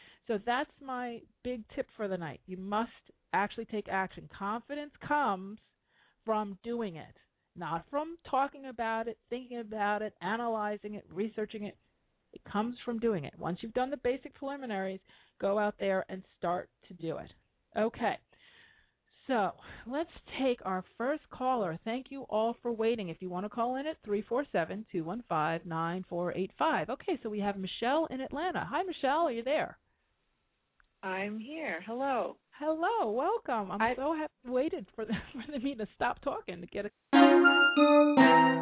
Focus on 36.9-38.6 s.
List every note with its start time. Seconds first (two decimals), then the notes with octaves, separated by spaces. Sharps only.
37.13 C#4 D#4 F4
37.44 F6
37.77 D4 D#6
38.17 E3 C4 A#5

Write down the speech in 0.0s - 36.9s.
So that's my big tip for the night. You must actually take action. Confidence comes from doing it, not from talking about it, thinking about it, analyzing it, researching it. It comes from doing it. Once you've done the basic preliminaries, go out there and start to do it. Okay. So let's take our first caller. Thank you all for waiting. If you want to call in at three four seven two one five nine four eight five. Okay, so we have Michelle in Atlanta. Hi, Michelle. Are you there? I'm here. Hello. Hello, welcome. I'm I, so happy waited for the, for me to stop talking to get a